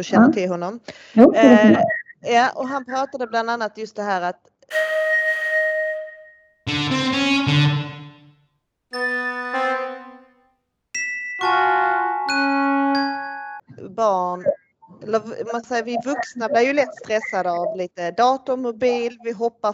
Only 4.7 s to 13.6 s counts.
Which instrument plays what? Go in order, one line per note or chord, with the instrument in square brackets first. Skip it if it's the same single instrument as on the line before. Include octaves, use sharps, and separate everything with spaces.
[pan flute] D#5
[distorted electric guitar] D3
C4
C#4
D3
[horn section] B3 [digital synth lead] A6
[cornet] C4
[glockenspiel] B6 E7
[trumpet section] F4 F#4 [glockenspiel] G#5 A5 C#6
[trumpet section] C#4 [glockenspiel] F#6 D#7
[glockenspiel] G#6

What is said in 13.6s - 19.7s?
barn, eller man säger vi vuxna blir ju lätt stressade av lite dator, mobil, vi hoppar